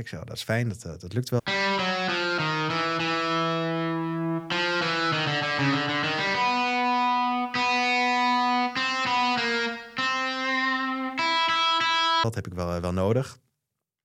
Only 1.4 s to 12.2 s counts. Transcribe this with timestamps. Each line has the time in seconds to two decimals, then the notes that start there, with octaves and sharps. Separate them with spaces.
1.48 G3
1.79 F#3
2.09 F3
2.39 D#3
2.70 E3
3.00 E3
4.52 F3
4.82 E3
5.13 D#3
5.27 D3
5.43 D3
5.58 C#3
5.73 D3
5.89 D3
6.04 D#3
6.18 G3
6.34 B3
7.55 B3
8.77 C4
9.06 B3
9.37 A#3
9.98 C4
11.19 E4
11.49 E4
11.81 E4